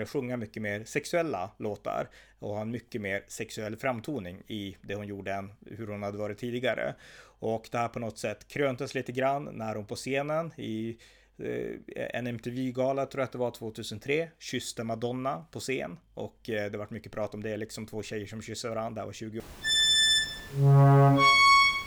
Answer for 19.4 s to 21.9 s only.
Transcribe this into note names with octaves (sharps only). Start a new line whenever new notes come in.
A6
C#3
C#6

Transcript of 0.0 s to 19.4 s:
sjunga mycket mer sexuella låtar och ha en mycket mer sexuell framtoning i det hon gjorde än hur hon hade varit tidigare. Och det här på något sätt kröntes lite grann när hon på scenen i Eh, en MTV-gala tror jag att det var 2003, kysste Madonna på scen och eh, det vart mycket prat om det, liksom två tjejer som kysser varandra, det var 20